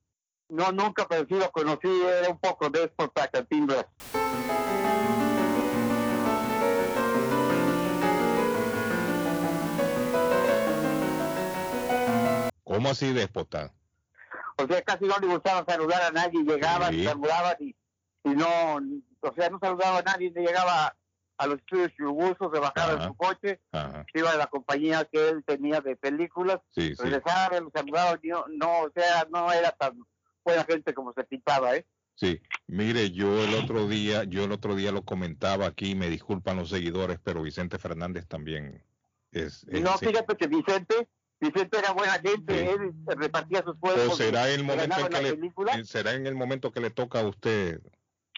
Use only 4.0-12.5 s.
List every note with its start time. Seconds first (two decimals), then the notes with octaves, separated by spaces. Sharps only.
4.14 C4 A4
4.33 B2
4.49 E4 G#4
4.67 G3
4.84 A3 G#4
5.03 A#2
5.20 D4
5.38 F#3
5.55 B3
5.73 A#2
5.90 D4
6.09 F#3
6.25 A3 A4
6.43 B2
6.49 A4
6.61 C#4 A#4
6.78 F#3
6.96 A#3 C5
7.15 C3
7.31 D4 B4
7.50 F3
7.67 D4
7.85 F#3
8.01 F#3 G#4
8.19 A#3
8.37 G#3 B4
8.54 A2
8.73 A2
8.90 F3
9.08 D4
9.25 E3
9.44 E3
9.61 A3
9.78 B3 C#5
9.96 B2
10.13 E4 B4
10.31 F#3 C5
10.44 C5
10.48 A3 C#5
10.67 D#3
10.84 C4
11.02 F#3
11.20 E4
11.36 F#3
11.54 F#3
11.72 B3
11.89 B3 F#5
12.07 A#2 F5
12.25 A#2 E5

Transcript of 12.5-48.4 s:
¿Cómo así déspota? O sea, casi no le gustaba saludar a nadie, llegaban, Sí. saludaban y, y no, o sea, no saludaba a nadie, llegaba a los estudios churubustos, se bajaba en su coche, Ajá. se iba a la compañía que él tenía de películas, Sí, sí. regresaba, lo saludaba, y no, no, o sea, no era tan buena gente como se pintaba, ¿eh? Sí, mire, yo el otro día, yo el otro día lo comentaba aquí, me disculpan los seguidores, pero Vicente Fernández también es. es- no, sí. fíjate que Vicente, Vicente era buena gente, Sí. él repartía sus puestos. o será el momento en que le, eh, será en el momento que le toca a usted